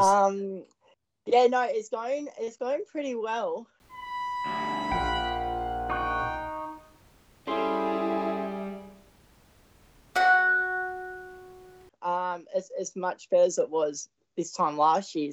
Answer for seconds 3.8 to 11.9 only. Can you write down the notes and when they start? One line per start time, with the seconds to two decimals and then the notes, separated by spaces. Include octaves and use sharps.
3.92 B5
4.46 D2 G2
4.92 A#1 F4 F#5 G5
5.90 D#4 G5 C#6 F#6
7.47 G3 C#4 E4 G#4 A4 E5 C6
10.16 F#4 F#5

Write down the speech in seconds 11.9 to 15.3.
Um, as as much better as it was this time last year.